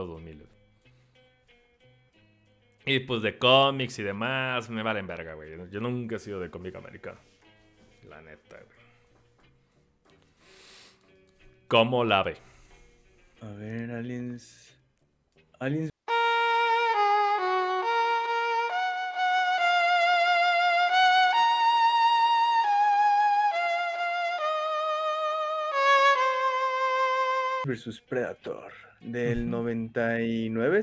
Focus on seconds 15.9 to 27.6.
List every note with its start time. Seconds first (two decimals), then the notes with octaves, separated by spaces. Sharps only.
16.09 A#4
16.96 G#4
17.40 F#4
17.84 A#4
18.28 A#4
18.72 F#5
19.16 F#5
19.60 F5
20.91 F#5
21.35 A#5
22.66 G#5
23.53 F5
23.97 F5
24.41 D#5
25.74 C#5
26.17 C5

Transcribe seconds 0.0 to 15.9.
de los 2000. Y pues de cómics y demás, me valen verga, güey. Yo nunca he sido de cómic americano. La neta, güey. ¿Cómo la ve? A ver, Aliens. Aliens